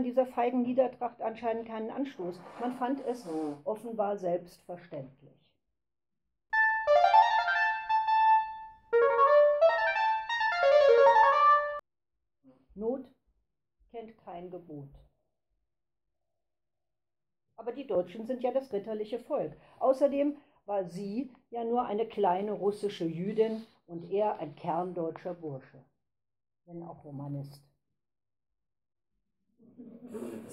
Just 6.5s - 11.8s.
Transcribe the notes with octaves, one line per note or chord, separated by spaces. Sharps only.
A5
D5
F5
G5
A5
A#5
A5
F5
G5
A5
A5
A5
A#4
C#5
A#4
C#5
D5
E5
A#5
A5
G5
A5
A#5
A5
F5
C#5
D5
C#5
A#4
C#5
A#5
A5
C#5
D5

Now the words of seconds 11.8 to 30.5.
Not kennt kein Gebot. Aber die Deutschen sind ja das ritterliche Volk. Außerdem war sie ja nur eine kleine russische Jüdin und er ein kerndeutscher Bursche, wenn auch Romanist.